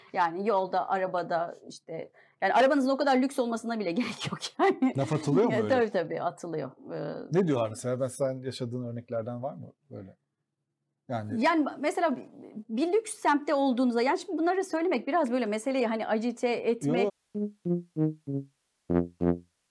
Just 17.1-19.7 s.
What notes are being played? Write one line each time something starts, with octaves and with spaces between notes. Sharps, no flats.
G#3
F3
D#3
C#3
F2
F2